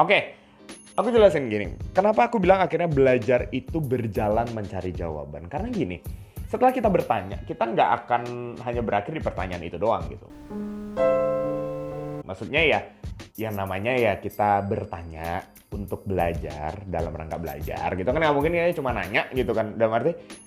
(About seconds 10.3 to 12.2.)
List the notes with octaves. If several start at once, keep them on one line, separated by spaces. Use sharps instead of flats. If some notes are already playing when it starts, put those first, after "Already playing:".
Already playing: D4
G#3
D3 C5 E5
D3
D3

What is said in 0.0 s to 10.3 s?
Oke. Aku jelasin gini. Kenapa aku bilang akhirnya belajar itu berjalan mencari jawaban? Karena gini, setelah kita bertanya, kita nggak akan hanya berakhir di pertanyaan itu doang gitu.